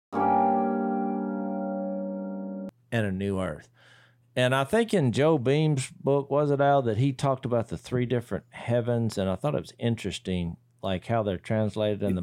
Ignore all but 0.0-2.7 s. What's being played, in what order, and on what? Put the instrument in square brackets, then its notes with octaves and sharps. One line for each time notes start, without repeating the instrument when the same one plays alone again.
[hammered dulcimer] G2 A#3 C#4 G4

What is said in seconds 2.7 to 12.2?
and a new earth. And I think in Joe Beam's book, was it Al, that he talked about the three different heavens, and I thought it was interesting, like how they're translated in the